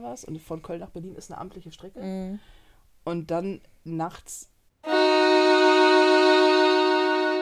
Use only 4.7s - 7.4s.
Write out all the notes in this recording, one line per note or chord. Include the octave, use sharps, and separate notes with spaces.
D#4 F#4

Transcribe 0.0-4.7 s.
was und von Köln nach Berlin ist eine amtliche Strecke Mhm. und dann nachts